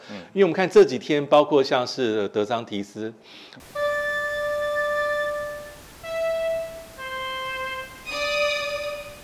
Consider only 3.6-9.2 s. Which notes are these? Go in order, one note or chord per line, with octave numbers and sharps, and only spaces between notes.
D5 A6
E5
C5
D5 D#6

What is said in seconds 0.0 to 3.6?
嗯因为我们看这几天，包括像是德桑提斯